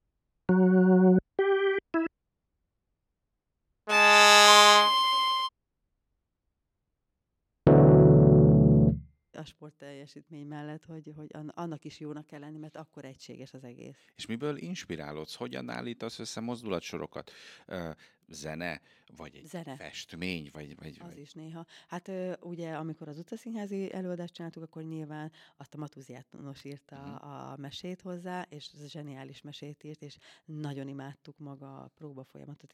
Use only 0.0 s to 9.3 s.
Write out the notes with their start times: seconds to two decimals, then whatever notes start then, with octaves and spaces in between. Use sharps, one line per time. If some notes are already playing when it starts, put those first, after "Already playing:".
0.49 F#3
1.39 G4
1.94 E4
3.90 G#3 A5
4.45 C6
7.67 D2 B2 D3 E3 F#3 A3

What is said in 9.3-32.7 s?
a sport teljesítmény mellett, hogy, hogy annak is jónak kell lenni, mert akkor egységes az egész. És miből inspirálódsz? Hogyan állítasz össze mozdulatsorokat? Zene, vagy egy zene. festmény, vagy, vagy... Az vagy... is néha. Hát ugye, amikor az utcaszínházi előadást csináltuk, akkor nyilván azt a Matúzi János írta uh-huh. a mesét hozzá, és ez zseniális mesét írt, és nagyon imádtuk maga a próba folyamatot